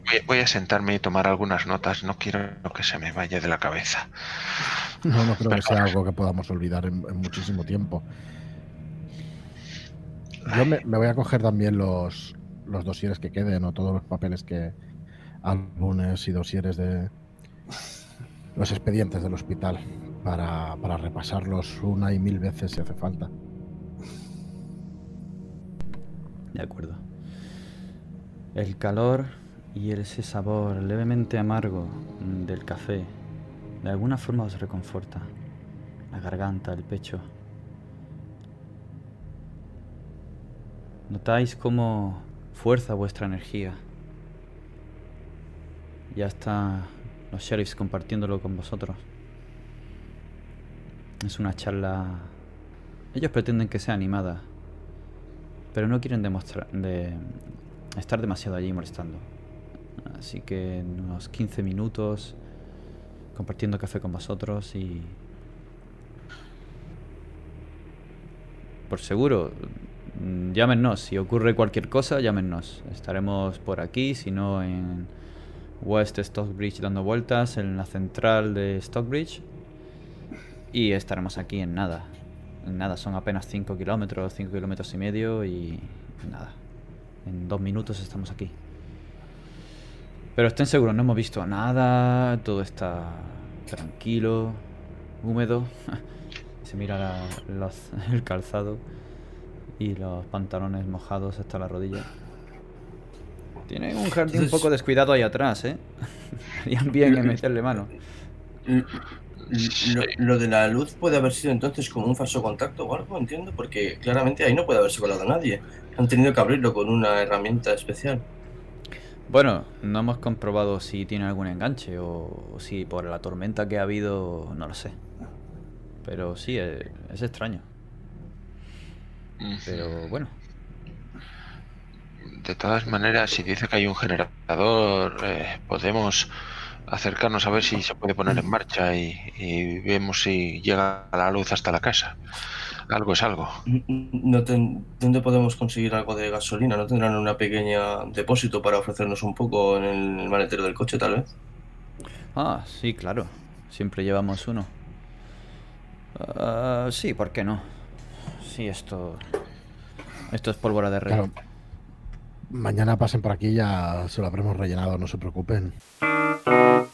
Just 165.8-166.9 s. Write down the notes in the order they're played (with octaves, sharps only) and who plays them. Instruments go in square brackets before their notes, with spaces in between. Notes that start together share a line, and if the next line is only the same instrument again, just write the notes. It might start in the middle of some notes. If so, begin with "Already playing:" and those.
[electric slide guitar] D#3 D4
[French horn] B2 [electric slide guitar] D3 D#4